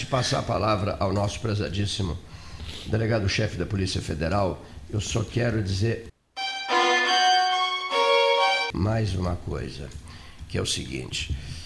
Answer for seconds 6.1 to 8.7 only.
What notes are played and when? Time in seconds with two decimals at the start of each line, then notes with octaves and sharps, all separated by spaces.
6.36 G5
6.68 B3 F4
7.04 F#4 G6
7.51 C#6
7.89 A#4 C#5
8.39 G5